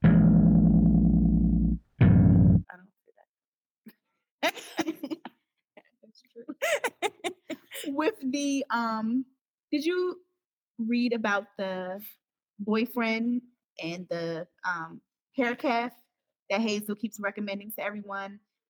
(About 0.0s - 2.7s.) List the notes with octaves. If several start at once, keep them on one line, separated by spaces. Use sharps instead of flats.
A#1 E3 G#3
A1 F#2 B2 D#3